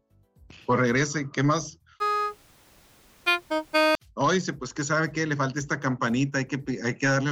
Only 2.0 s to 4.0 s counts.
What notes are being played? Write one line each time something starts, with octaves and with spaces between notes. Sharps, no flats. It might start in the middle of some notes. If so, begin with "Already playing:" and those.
Already playing: G#4
F4
D#4
D#4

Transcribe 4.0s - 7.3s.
Oh, dice, pues que sabe que le falta esta campanita, hay que, hay que darle